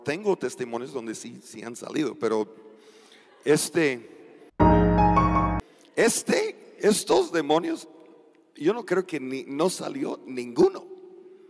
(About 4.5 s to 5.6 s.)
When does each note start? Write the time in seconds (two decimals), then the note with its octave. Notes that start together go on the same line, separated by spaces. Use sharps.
4.60 A#1 G#2 G#3 D#4 A#5
4.98 G#5
5.16 C#6
5.35 C#6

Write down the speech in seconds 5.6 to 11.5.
este, estos demonios, yo no creo que ni, no salió ninguno.